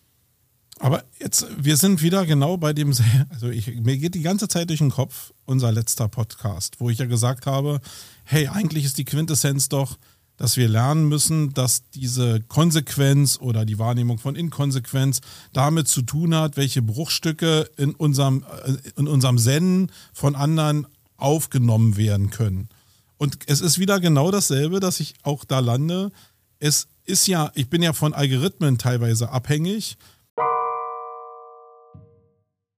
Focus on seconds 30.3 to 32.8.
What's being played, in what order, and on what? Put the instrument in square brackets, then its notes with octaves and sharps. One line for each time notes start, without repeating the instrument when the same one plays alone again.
[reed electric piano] A#4 D#5 F#5 B5 C6 D6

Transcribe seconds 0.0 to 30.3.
Aber jetzt, wir sind wieder genau bei dem, also ich, mir geht die ganze Zeit durch den Kopf unser letzter Podcast, wo ich ja gesagt habe, hey, eigentlich ist die Quintessenz doch, dass wir lernen müssen, dass diese Konsequenz oder die Wahrnehmung von Inkonsequenz damit zu tun hat, welche Bruchstücke in unserem, äh, in unserem Zen von anderen aufgenommen werden können. Und es ist wieder genau dasselbe, dass ich auch da lande. Es ist ja, ich bin ja von Algorithmen teilweise abhängig,